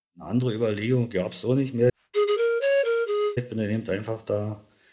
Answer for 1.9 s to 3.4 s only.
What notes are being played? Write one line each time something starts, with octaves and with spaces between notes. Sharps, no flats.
G#4
G#4
A#4
C#5
A#4
G#4